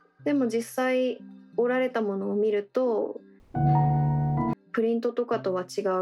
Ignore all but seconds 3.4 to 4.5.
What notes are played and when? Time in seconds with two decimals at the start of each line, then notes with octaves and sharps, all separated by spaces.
3.54 D2 D3 A#3 E4 F#5
3.75 A#5
4.37 D3 A#3 E4 B5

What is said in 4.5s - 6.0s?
プリントとかとは違